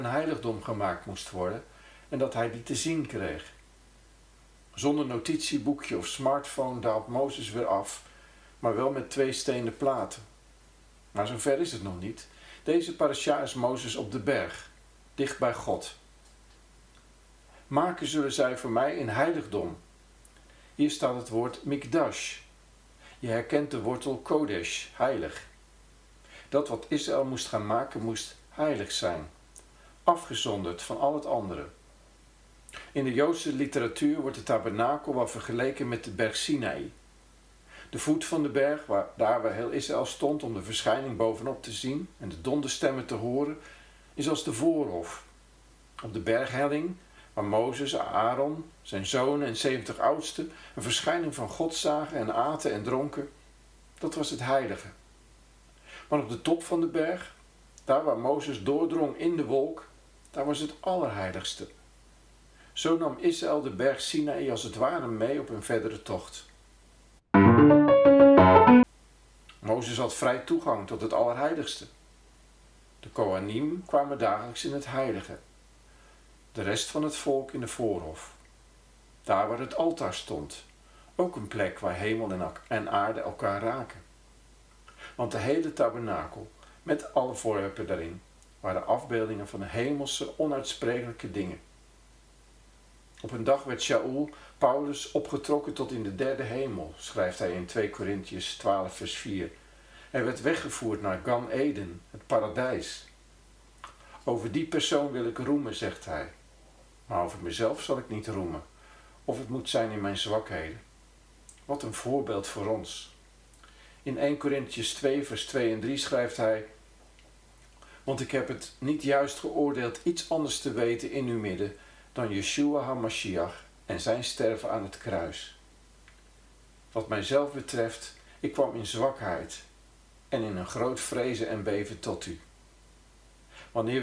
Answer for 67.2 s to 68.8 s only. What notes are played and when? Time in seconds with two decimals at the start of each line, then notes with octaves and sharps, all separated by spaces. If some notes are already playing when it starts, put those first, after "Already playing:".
67.34 G2
67.46 A#2
67.58 D3
67.70 D4
67.88 C#5
68.05 C#4
68.20 C#4
68.37 F#2
68.55 A4
68.67 B3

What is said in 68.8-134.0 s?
Mozes had vrij toegang tot het Allerheiligste. De Kohanim kwamen dagelijks in het heilige. De rest van het volk in de voorhof. Daar waar het altaar stond. Ook een plek waar hemel en aarde elkaar raken. Want de hele tabernakel, met alle voorwerpen daarin, waren afbeeldingen van hemelse, onuitsprekelijke dingen. Op een dag werd Shaul, Paulus, opgetrokken tot in de derde hemel, schrijft hij in 2 Korintiërs 12 vers 4. Hij werd weggevoerd naar Gan Eden, het paradijs. Over die persoon wil ik roemen, zegt hij. Maar over mezelf zal ik niet roemen, of het moet zijn in mijn zwakheden. Wat een voorbeeld voor ons. In 1 Korintiërs 2 vers 2 en 3 schrijft hij... Want ik heb het niet juist geoordeeld iets anders te weten in uw midden dan Yeshua HaMashiach en zijn sterven aan het kruis. Wat mijzelf betreft, ik kwam in zwakheid en in een groot vrezen en beven tot u. Wanneer